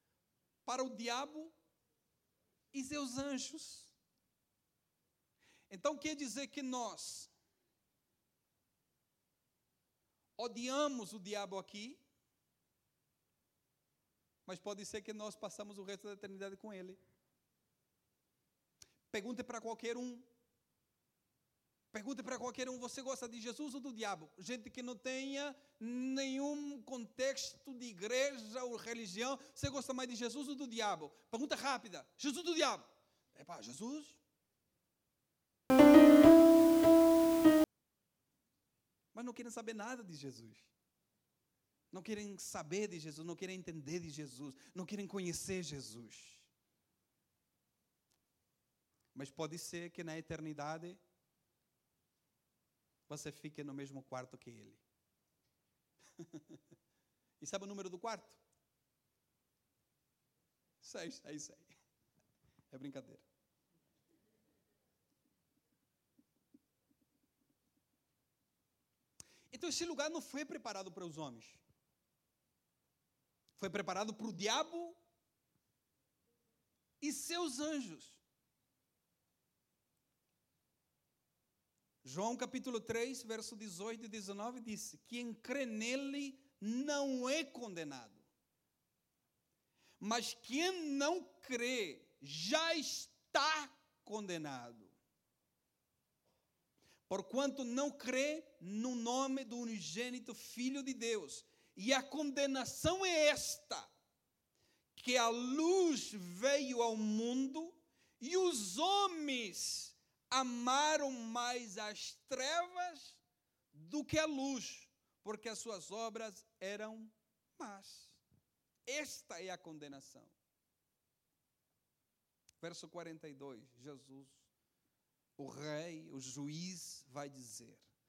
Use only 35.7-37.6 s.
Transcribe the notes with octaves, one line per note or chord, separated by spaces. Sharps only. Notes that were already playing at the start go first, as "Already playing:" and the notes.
Already playing: C4
D4
D#4
E4
E4
D#4